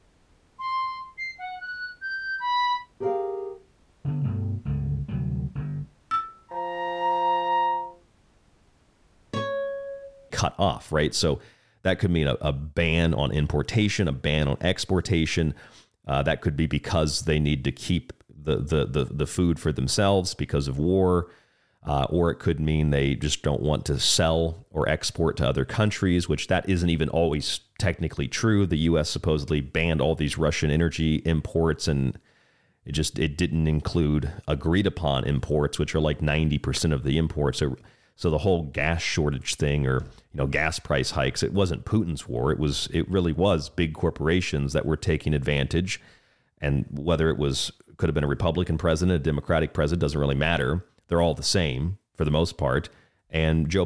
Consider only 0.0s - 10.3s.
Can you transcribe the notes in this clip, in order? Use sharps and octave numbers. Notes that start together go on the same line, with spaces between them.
C6
C7
F#5
F#6
G6
B5
G4 G#4 A#4 B4 F5 G5
D3 B3
G2 B2 G3 A3
G1 C#2 D3 G#3
D2 C3 F#3 G3
G1 G2
E6
F3 A#5
C#5